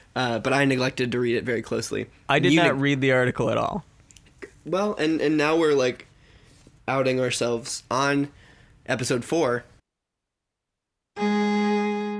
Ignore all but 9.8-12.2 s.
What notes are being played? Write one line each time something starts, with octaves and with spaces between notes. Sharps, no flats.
G#3 G#4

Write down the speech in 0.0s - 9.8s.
uh, but I neglected to read it very closely. I did You not neg- read the article at all. Well, and and now we're like outing ourselves on episode four